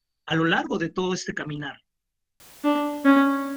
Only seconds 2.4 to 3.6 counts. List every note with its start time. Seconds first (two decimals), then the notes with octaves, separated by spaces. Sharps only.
2.64 D4
3.05 C#4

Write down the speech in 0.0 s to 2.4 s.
a lo largo de todo este caminar.